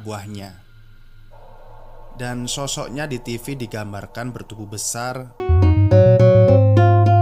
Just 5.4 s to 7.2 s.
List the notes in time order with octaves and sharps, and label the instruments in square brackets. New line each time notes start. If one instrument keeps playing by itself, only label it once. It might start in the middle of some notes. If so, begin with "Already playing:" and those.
Already playing: [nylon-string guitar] F#4
[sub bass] E2
F#2
[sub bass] F2 [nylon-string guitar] D#4
[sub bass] G2
[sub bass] G#2 [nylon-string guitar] F#3
[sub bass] A#2
[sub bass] A#2 [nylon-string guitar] F#3
[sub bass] A2
[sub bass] G#2 [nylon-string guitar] C4
[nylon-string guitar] F4
F4